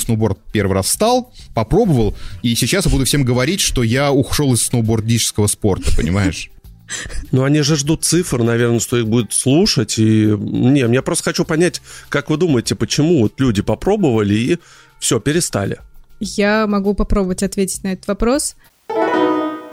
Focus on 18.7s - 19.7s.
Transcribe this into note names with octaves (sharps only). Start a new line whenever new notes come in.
A4
E4
F#4
B4
D#4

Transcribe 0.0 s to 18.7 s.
сноуборд первый раз встал, попробовал, и сейчас я буду всем говорить, что я ушел из сноубордического спорта, понимаешь? Ну, они же ждут цифр, наверное, что их будут слушать. И... Не, я просто хочу понять, как вы думаете, почему вот люди попробовали и все, перестали? Я могу попробовать ответить на этот вопрос.